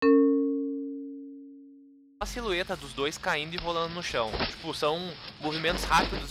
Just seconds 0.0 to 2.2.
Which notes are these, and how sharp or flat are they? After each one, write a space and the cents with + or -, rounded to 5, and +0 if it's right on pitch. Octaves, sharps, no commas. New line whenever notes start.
C#4 +0 A#4 -40